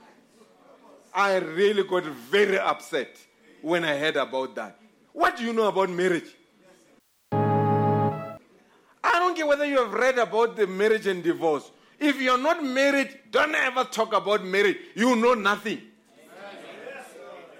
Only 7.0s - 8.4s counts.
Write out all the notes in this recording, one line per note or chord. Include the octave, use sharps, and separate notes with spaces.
A2 D#3 G#3 C#4 G#4
E5